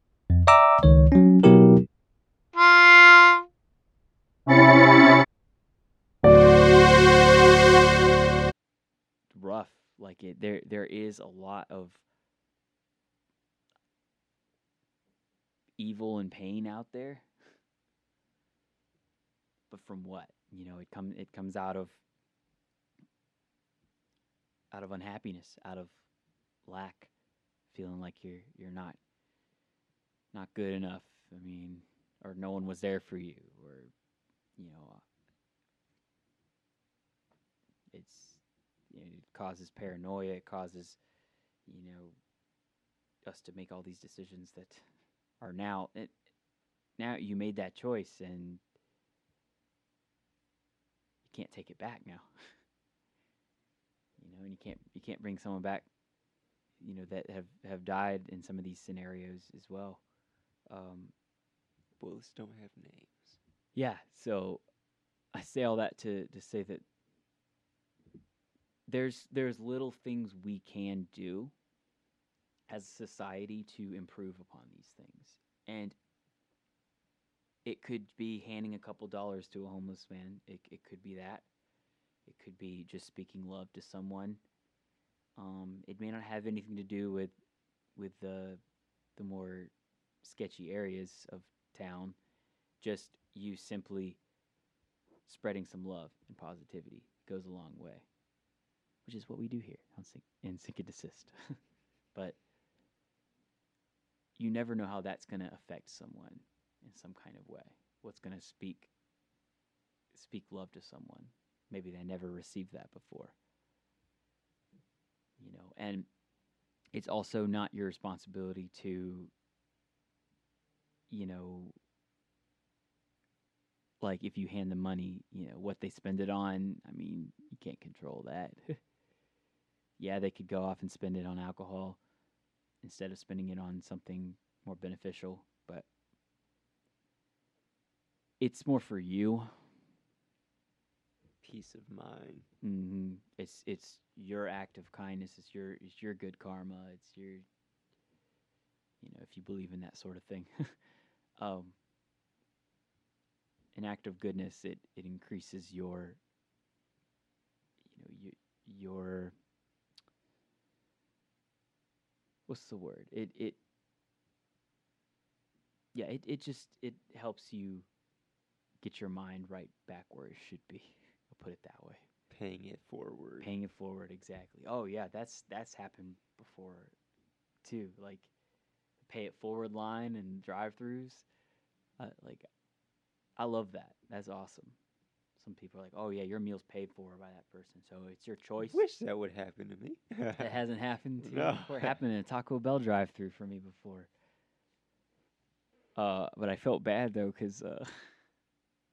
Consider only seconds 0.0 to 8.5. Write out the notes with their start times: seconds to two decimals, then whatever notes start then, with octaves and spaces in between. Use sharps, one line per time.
0.30 F2
0.47 D5 E5 G5 A#5 D6 E6
0.83 C#2 D#3 C#5
1.12 F#3 C#4
1.43 B2 F#3 B3 E4 G4 A#4
2.56 F4
4.46 C3 C#4 E4 B5 A6 C#7
6.23 D1 F#4 C5 D5